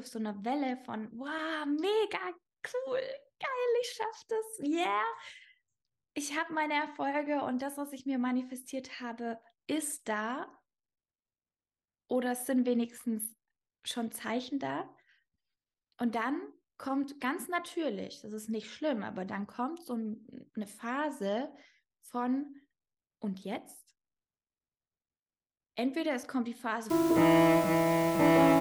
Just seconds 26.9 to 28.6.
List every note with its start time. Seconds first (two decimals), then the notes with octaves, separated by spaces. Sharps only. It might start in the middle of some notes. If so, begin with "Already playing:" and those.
Already playing: E4 F4
27.10 E4
27.17 E3 D#4
27.68 E3
28.18 E3 D4
28.36 C#4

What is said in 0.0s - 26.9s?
auf so einer Welle von, wow, mega cool, geil, ich schaff das, yeah. Ich habe meine Erfolge und das, was ich mir manifestiert habe, ist da. Oder es sind wenigstens schon Zeichen da. Und dann kommt ganz natürlich, das ist nicht schlimm, aber dann kommt so eine Phase von und jetzt? Entweder es kommt die Phase